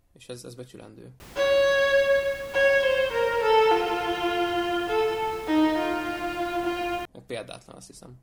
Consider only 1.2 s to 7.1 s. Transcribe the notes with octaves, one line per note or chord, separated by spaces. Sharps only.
C#5
C#5
C5
A#4
A4
F4
A4
D#4
F4
F4